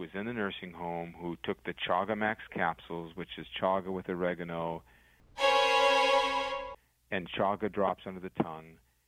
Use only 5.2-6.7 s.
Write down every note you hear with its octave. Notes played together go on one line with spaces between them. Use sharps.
C#4 A#4 C5 C#5 G#5 B5